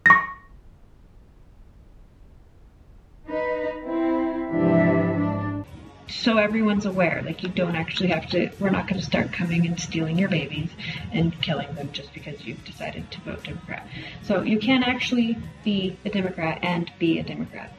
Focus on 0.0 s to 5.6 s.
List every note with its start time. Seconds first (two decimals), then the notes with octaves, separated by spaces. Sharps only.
0.06 C#6 A#6
3.28 D#4 B4
3.83 C4 E4
4.49 G#2 C3 E3 F3 D4 E5
5.15 G#2 D4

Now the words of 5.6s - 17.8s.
so everyone's aware, like you don't actually have to. We're not going to start coming and stealing your babies and killing them just because you've decided to vote Democrat. So you can actually be a Democrat and be a Democrat.